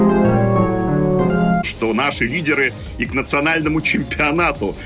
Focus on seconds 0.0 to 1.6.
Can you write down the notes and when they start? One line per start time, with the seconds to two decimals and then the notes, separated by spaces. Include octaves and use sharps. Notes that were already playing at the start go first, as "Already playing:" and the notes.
Already playing: C3 F3 G#3
0.09 C5
0.25 A#2 G3 C#5
0.56 A2 F#3 C#5
0.88 D3 F#3
1.19 C3 F3 G#3 C5
1.30 F5
1.41 F5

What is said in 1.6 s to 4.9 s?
что наши лидеры и к национальному чемпионату